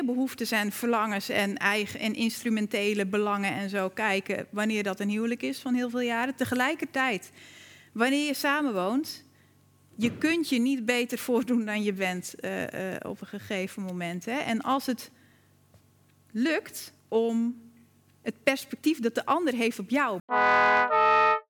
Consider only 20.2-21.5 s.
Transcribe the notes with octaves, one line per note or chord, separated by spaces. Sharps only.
G#3 B3
A4 D#5